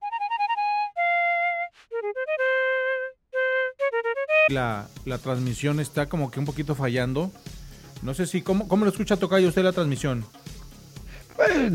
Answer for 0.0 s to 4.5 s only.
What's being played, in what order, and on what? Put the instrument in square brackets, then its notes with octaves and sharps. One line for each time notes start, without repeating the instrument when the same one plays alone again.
[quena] G#5
A#5
G#5
A#5
G#5
A#5
G#5
F5
A#4
G#4
C5
D#5
C5
C5
C#5
A#4
A#4
C#5
D#5